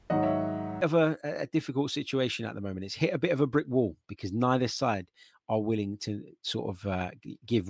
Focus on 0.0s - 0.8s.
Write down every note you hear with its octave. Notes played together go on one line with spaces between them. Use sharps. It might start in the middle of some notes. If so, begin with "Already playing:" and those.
G#2 D#3 F#3 D#5 F#5
C#5 E5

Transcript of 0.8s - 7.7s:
of a, a, difficult situation at the moment. It's hit a bit of a brick wall because neither side are willing to sort of uh, give